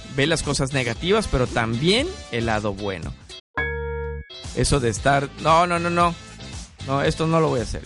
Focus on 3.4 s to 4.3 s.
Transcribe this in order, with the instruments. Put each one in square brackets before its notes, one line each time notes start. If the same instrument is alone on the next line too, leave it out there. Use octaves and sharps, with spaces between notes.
[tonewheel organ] D2 [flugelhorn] A#4 [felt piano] G#6 C#7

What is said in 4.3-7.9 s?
Eso de estar, no, no, no, no. No, esto no lo voy a hacer.